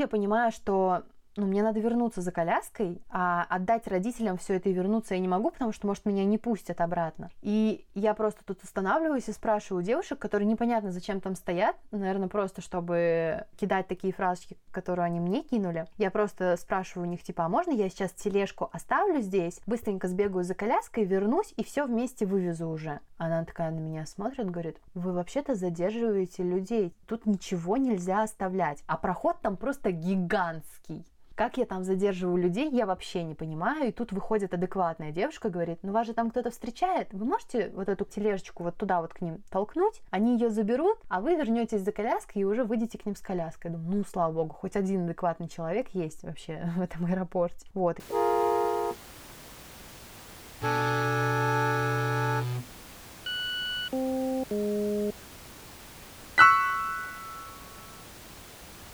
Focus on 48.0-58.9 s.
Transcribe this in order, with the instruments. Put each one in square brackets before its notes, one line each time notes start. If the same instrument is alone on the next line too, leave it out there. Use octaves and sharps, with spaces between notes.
[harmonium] F4 G#4 A#4
[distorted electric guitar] B2 [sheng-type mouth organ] D4 A4 G#5
[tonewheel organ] F#6
C4
G#3
[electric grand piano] C#6 E6 F#6 B6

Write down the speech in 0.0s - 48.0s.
я понимаю, что ну, мне надо вернуться за коляской, а отдать родителям все это и вернуться я не могу, потому что, может, меня не пустят обратно. И я просто тут останавливаюсь и спрашиваю девушек, которые непонятно зачем там стоят, наверное, просто чтобы кидать такие фразочки, которые они мне кинули. Я просто спрашиваю у них, типа, а можно я сейчас тележку оставлю здесь, быстренько сбегаю за коляской, вернусь и все вместе вывезу уже. Она такая на меня смотрит, говорит, вы вообще-то задерживаете людей, тут ничего нельзя оставлять, а проход там просто гигантский. Как я там задерживаю людей, я вообще не понимаю. И тут выходит адекватная девушка, говорит, ну вас же там кто-то встречает, вы можете вот эту тележечку вот туда вот к ним толкнуть, они ее заберут, а вы вернетесь за коляской и уже выйдете к ним с коляской. Я думаю, ну, слава богу, хоть один адекватный человек есть вообще в этом аэропорте. Вот,